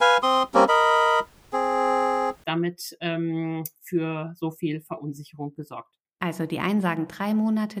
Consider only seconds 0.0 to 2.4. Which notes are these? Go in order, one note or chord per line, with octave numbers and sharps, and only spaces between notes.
B4 F5 G#5
C4 C6 D#6
G3 A#3 C4 C#4
A#4 D#5 B5
C4 G#4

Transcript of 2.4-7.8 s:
damit ähm, für so viel Verunsicherung gesorgt. Also die einen sagen drei Monate,